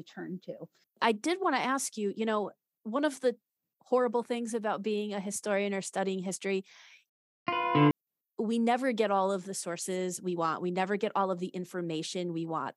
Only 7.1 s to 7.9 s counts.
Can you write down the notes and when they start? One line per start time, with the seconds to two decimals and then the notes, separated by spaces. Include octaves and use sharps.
7.48 F4 B4
7.75 D3